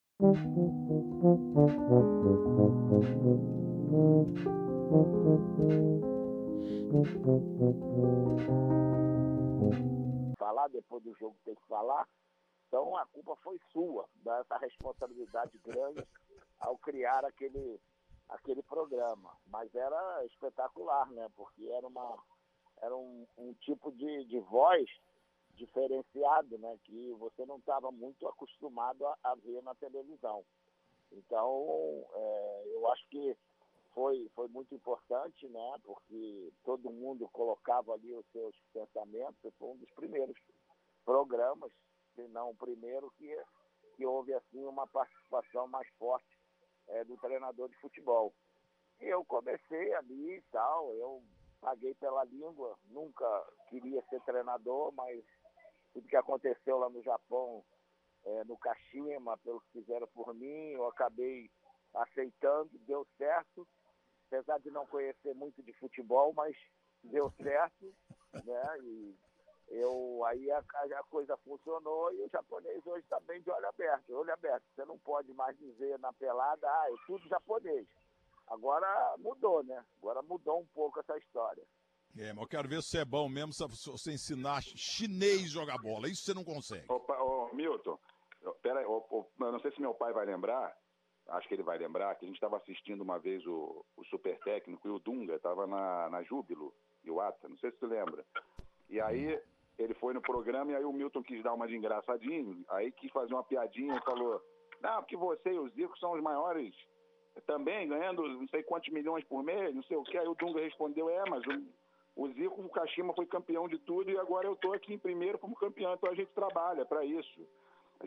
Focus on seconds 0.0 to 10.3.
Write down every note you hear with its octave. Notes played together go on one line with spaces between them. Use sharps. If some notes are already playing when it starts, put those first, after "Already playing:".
D#3 G3
B3
F3
B3
D#3 F4
F4
F3
B3
D3 D4
D4
B2
G#3
G2 G#3
B2
G#2
G#3
G#2 C4
D3
B2
F3
F3
D3
D#3
D3
F3
G4
C4
D#3 F3
G#3
D#3
G#3
D#3 G#3
G#3
C4
C4
D#4
G#3
D3 F3
G4
C3
F3
B2 C4
C4
B2
G4
D#4
C3
D#4
D#4
C3
C3
G#2 B3
C3
C3